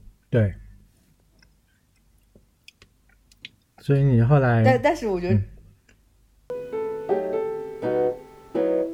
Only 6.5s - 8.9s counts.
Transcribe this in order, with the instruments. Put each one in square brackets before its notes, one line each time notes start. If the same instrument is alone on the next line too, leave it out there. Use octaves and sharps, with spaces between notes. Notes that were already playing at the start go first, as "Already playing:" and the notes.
Already playing: [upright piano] B4
A4
[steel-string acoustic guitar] F#3 A3 D#4 [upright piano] G4
[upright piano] A4
[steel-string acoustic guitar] B2 G3 B3 D#4 F#4
[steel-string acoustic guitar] F#3 B3 D#4 [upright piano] E4